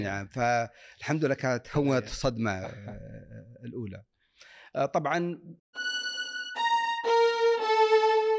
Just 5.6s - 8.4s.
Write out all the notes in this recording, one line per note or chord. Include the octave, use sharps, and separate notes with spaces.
F#6
A#5
A#4
A4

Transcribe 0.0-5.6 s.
نعم فالحمد لله كانت هونت. الصدمة آه، الأولى آه، طبعا